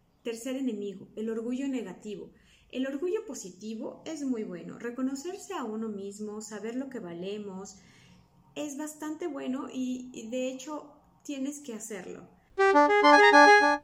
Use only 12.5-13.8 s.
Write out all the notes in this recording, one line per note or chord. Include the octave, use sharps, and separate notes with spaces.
G4
D4
G#4
D4 C6
G#5
G#4 A#5
D4 G#5
G#4
D4